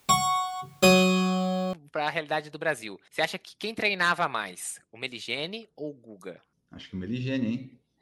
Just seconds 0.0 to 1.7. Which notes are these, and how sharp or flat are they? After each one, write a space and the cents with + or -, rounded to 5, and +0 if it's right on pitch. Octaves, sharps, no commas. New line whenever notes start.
F#5 +0 C#6 +0
F#3 +0 D#6 +0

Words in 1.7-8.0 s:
para a realidade do Brasil. Você acha que quem treinava mais, o Meligene ou o Guga? Acho que o Meligene, hein?